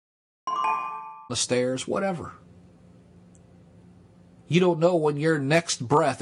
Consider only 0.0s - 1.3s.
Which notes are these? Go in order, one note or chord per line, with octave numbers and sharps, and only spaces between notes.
C6
D6
A5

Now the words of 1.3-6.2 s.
the stairs, whatever. You don't know when your next breath